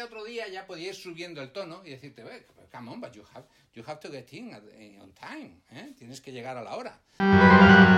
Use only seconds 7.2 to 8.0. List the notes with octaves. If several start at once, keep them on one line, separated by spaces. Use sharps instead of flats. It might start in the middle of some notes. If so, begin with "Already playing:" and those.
Already playing: G3
F#2
B4
G3 C5
F5
F#2 F#5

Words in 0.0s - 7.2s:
ya otro día, ya podías ir subiendo el tono y decirte, come on, but you have, you have to get in eh, on time, ¿eh? tienes que llegar a la hora.